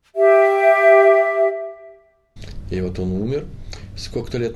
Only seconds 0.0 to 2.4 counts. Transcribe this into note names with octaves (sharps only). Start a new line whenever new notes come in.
G4 E5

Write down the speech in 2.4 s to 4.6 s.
И вот он умер сколько-то лет